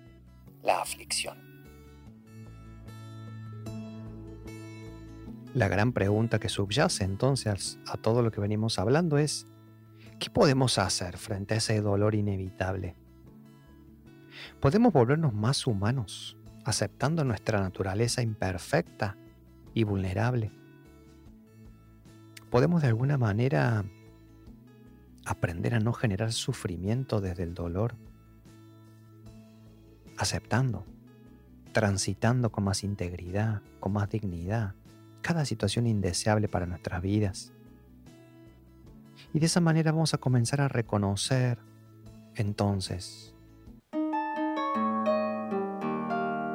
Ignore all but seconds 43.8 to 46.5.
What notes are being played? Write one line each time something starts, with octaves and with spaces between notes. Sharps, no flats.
D#4
A5
D#4
C#5
A2
D#5
G3
D#2
F5